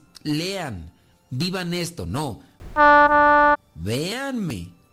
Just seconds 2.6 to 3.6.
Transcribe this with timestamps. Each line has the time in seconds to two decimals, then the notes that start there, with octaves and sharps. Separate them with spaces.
2.77 D4
3.09 D4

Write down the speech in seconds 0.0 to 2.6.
lean, vivan esto, no,